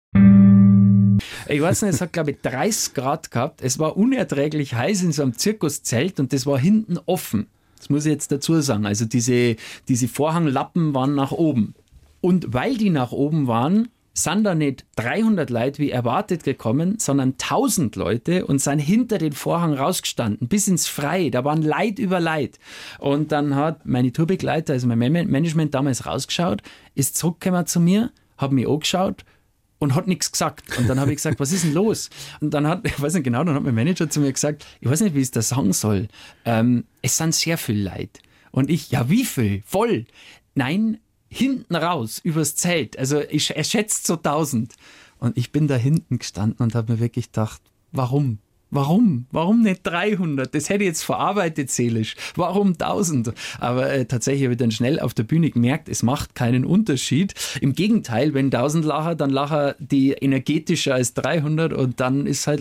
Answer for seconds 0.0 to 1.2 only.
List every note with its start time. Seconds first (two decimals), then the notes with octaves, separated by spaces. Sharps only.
0.15 A2 G3